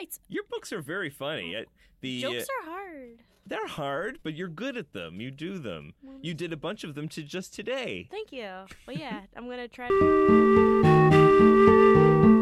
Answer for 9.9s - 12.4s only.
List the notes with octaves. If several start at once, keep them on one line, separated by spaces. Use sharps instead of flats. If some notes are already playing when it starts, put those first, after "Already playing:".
Already playing: G4
D#4
A3
A4
D#3 F#4
D#4 G4
A3
A4
D#3
A3